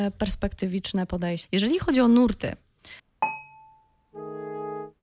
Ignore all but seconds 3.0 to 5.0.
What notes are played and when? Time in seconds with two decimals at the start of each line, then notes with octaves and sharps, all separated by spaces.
3.22 A5
4.15 D#3 A3 G#4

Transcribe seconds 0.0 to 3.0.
perspektywiczne podejście. Jeżeli chodzi o nurty,